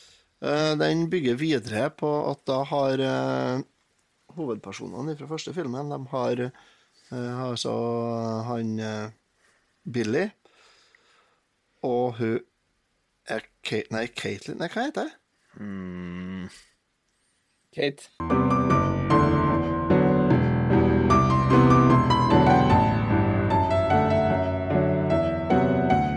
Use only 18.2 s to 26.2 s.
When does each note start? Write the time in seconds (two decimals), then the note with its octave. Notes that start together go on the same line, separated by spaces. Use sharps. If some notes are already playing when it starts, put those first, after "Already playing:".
Already playing: E2 C6
18.30 C3 G3 B3 D6
18.50 D6
18.70 F#1 D6
19.10 E2 D3 A3 C6
19.50 E2
19.90 D3 F#3 B3
20.30 E1
20.70 E2 B2 G3
21.10 C2 D6
21.30 C6
21.50 C3 E3 B3 C6
21.70 D6
21.90 E1 C6
22.10 B5
22.30 E2 D3 F#3 B3 A5
22.46 F#5
22.50 G5
22.70 A1 A5
23.10 G2 E3
23.50 F#2 A5
23.70 E5
23.90 D3 A3 F#5
24.10 E5
24.30 F#2
24.70 D3 F#3
25.10 E2 E5
25.50 C3 F#3 B3 F#5
25.90 D2 F#5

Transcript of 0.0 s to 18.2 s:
Eh, Den bygger videre på at da har eh, hovedpersonene fra første filmen De har eh, altså han eh, Billy og hun er Kate, Nei, Katelyn Nei, hva heter det? Kate.